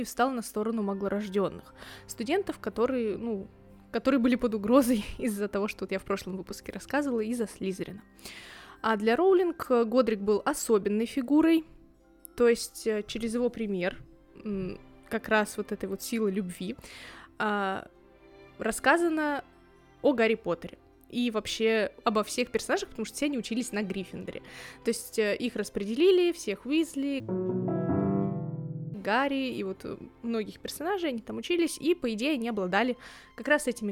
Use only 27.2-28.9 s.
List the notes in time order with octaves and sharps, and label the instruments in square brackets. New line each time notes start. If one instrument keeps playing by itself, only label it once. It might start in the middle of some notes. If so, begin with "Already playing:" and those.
Already playing: [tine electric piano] A2
[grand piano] F#3
[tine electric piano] B2 [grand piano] F#3
[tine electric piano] D3
[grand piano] E4
[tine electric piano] E3
[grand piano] G2 [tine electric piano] E3
[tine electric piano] D3